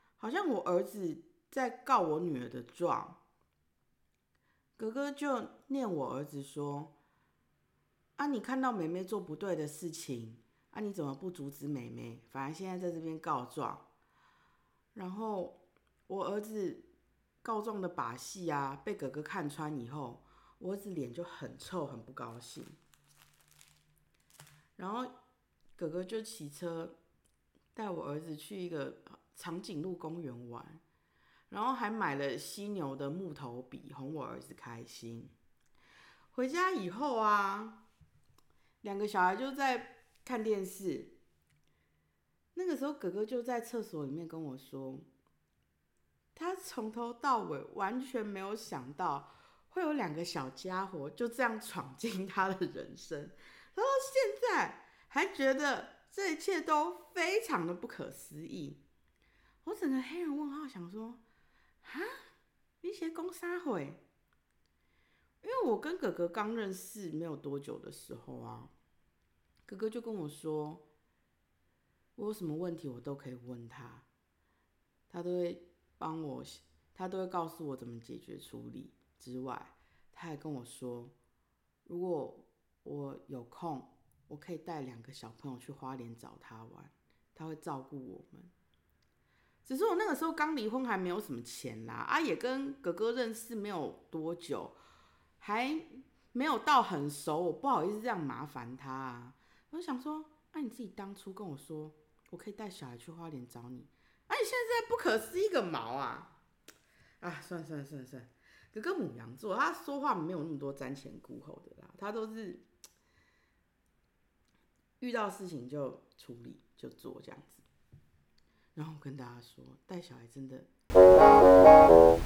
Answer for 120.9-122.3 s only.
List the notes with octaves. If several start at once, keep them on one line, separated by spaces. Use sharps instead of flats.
F#2
D#3 G#3 C#4
F#2
D#3 G#3 C#4
E2